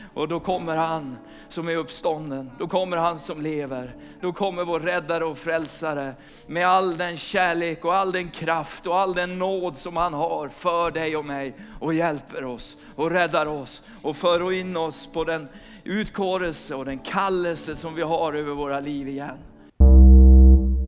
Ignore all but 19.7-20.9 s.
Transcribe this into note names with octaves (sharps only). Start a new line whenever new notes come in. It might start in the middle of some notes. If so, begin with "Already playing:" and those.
C2